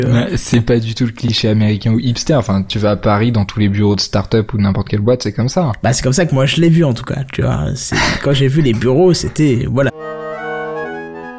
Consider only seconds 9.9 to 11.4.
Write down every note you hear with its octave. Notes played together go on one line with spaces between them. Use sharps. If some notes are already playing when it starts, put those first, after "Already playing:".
Already playing: D#3
A3 D#5
D#5
E5
D#3 F#5
E2 G#5
F#5
G#5
B3 A5
G#5